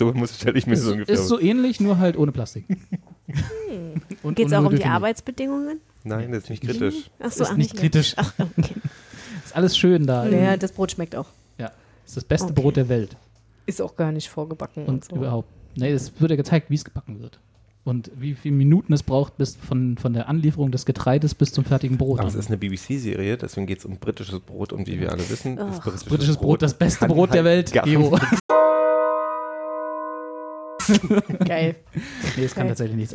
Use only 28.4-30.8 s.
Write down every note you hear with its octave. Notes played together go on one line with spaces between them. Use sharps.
D#4 B4 C5